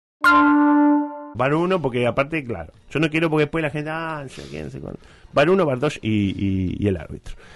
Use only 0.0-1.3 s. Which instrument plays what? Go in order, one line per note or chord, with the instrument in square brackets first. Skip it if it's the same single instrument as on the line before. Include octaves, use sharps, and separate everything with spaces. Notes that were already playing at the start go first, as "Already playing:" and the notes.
[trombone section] D4 [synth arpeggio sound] C6 F6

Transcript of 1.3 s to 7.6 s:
Bar 1 porque aparte, claro, yo no quiero porque después la gente, ah, no sé quién, no sé cuándo. Bar 1, Bar 2 y, y- y el árbitro.